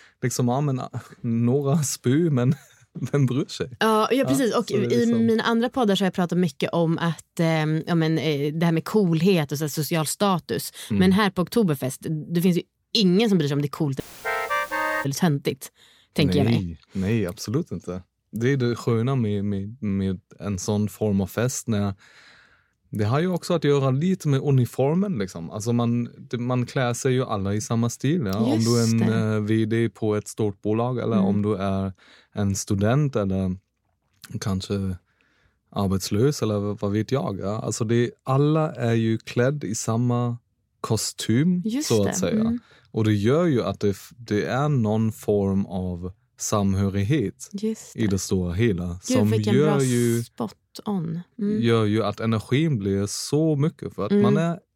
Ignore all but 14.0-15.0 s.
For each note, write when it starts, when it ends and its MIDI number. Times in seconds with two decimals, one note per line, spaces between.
14.25 14.45 69
14.25 14.45 70
14.25 14.45 72
14.25 14.45 76
14.25 14.45 77
14.25 14.45 79
14.50 14.63 72
14.50 14.63 74
14.50 14.63 82
14.50 14.63 86
14.71 15.01 63
14.71 15.01 72
14.71 15.01 73
14.71 15.01 75
14.71 15.01 81
14.71 15.01 82